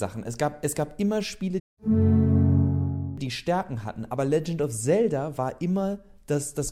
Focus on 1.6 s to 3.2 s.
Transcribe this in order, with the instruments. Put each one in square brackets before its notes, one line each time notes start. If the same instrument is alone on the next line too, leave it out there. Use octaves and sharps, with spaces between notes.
[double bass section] F#2 C#3 A3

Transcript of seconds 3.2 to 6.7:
die Stärken hatten, aber Legend of Zelda war immer das, das